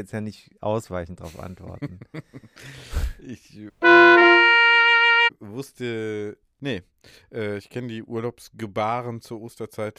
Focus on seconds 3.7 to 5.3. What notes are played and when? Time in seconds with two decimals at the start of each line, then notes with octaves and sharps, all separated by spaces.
3.84 F4 B4
4.17 A#4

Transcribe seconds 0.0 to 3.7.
jetzt ja nicht ausweichend drauf antworten. ich